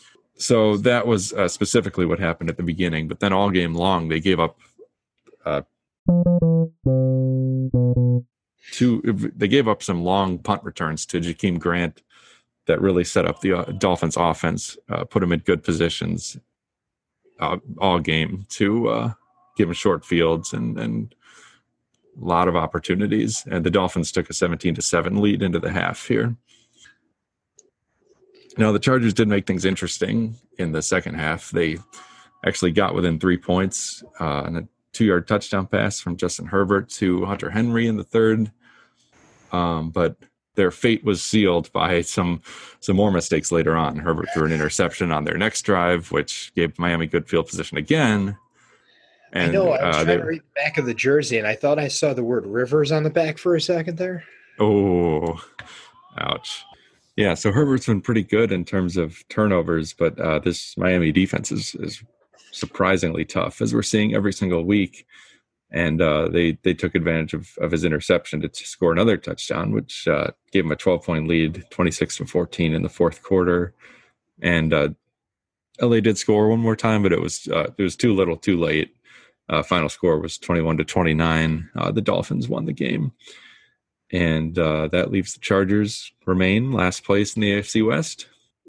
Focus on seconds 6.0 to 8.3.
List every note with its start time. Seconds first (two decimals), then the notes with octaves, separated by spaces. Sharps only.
6.08 F3
6.26 F3
6.42 E3
6.86 C3
7.74 B2
7.96 B2